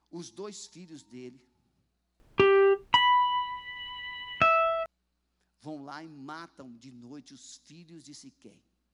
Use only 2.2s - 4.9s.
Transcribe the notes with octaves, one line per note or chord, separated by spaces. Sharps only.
G4
B5
E5